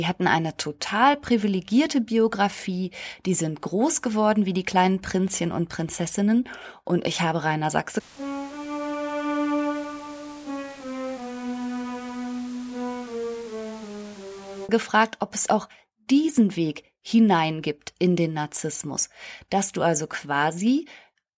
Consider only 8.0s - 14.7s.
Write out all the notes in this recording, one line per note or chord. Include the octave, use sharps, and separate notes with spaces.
C#4
D4
C#4
C4
B3
B3
A#3
A3
G#3
G3